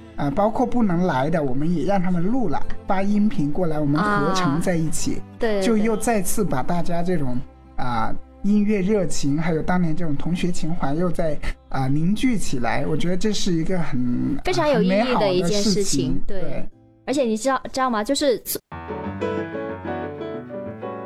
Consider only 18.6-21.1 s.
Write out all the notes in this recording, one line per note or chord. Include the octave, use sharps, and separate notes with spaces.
E2
D3 F#3 A3
G2
D3 A3 E4 B4
E3
A3 C#4
F#2
E3 B3 D4 F#4
D3
A3 E4
B2
G3 D4
A2
G3 C#4 F#4 B4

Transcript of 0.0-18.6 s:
啊、包括不能来的，我们也让他们录了，发音频过来，我们合成啊在一起，对，对对就又再次把大家这种啊、音乐热情，还有当年这种同学情怀又在啊、凝聚起来。我觉得这是一个很非常有意义很美好的一件事事情对对而且你知道知道吗？就是